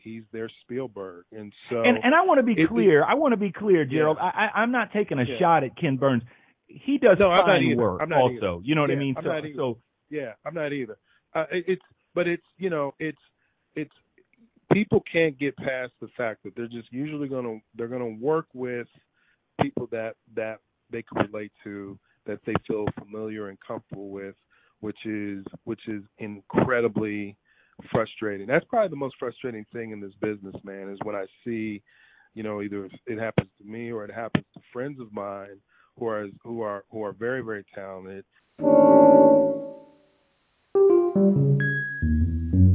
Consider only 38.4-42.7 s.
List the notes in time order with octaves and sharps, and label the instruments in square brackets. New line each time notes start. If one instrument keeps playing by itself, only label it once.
[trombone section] A1 D#2 C#4 D4
[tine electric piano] G4
F4
G3
C#3
G#6
D#2
E2
F#2